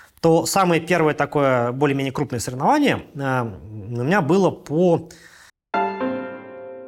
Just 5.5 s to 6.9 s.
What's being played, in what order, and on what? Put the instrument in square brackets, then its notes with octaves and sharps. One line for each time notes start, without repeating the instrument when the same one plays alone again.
[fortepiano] G3 F5 A5
C4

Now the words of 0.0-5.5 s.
то самое первое такое более-менее крупное соревнование у меня было по Э,